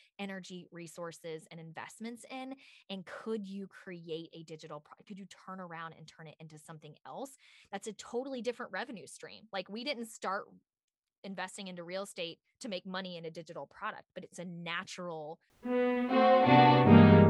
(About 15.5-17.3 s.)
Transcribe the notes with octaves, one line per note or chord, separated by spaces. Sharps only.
B3
A3 C4 F#4 C5
C3 A#3 B3 D4 F#4
G2 E3 G3 G#3 A#3 D#4